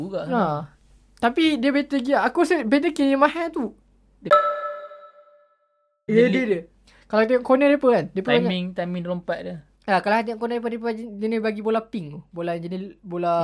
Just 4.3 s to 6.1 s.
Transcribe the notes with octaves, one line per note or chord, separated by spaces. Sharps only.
D5 E6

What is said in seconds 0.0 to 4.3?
juga. ha. Tapi dia better lagi Aku rasa better kira yang mahal tu Dia